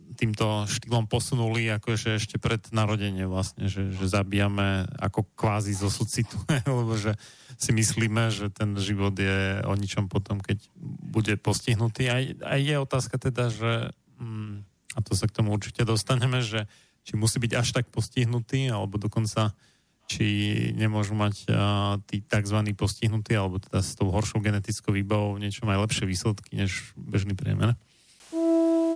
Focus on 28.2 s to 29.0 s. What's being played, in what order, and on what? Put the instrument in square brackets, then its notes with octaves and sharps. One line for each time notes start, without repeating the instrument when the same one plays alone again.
[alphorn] E4